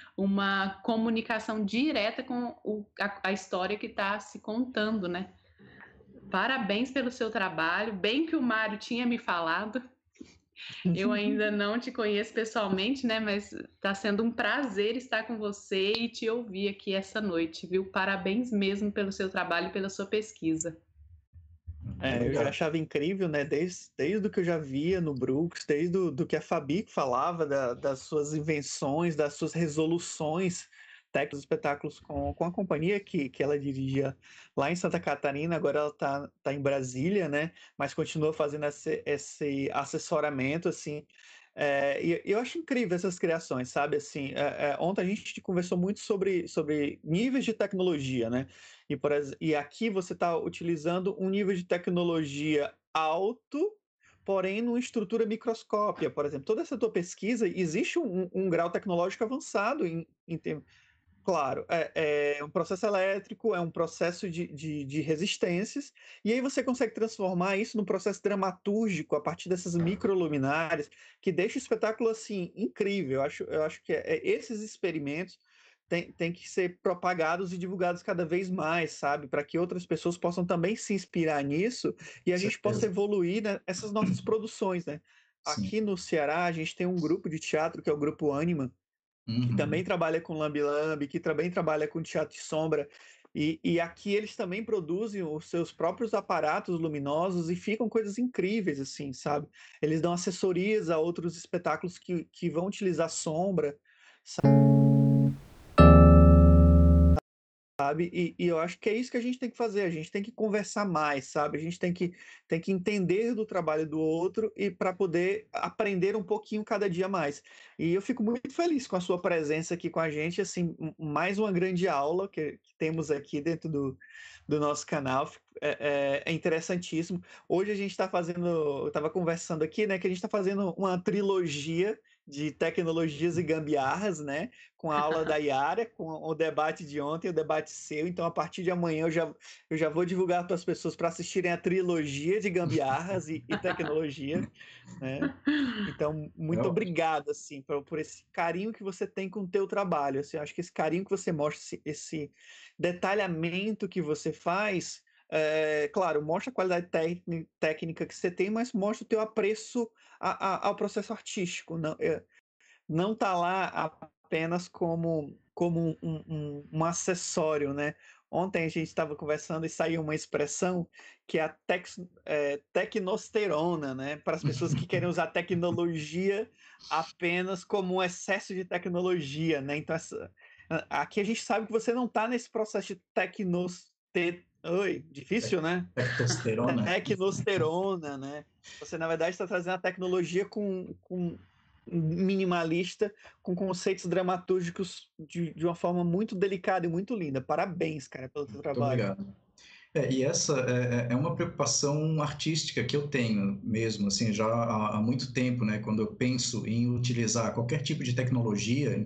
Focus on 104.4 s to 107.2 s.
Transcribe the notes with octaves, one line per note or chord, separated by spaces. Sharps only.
C#3 A3 C#4
D#2 F3 C4 G#4 D5 E6